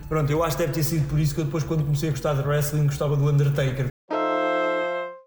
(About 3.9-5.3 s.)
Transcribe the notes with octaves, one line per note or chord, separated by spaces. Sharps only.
F3 D#4 A4 C5 E5 F5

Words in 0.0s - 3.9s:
Pronto, eu acho que deve ter sido por isso que eu depois quando comecei a gostar de wrestling gostava do Undertaker,